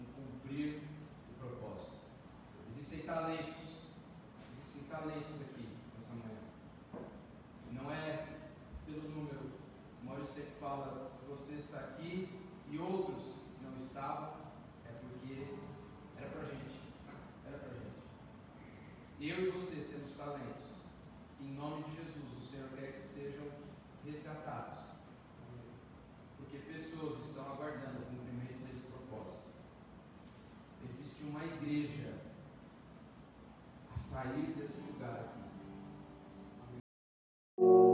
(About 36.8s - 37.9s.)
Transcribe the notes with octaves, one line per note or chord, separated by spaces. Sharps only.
A#2 F#3 A#3 F#4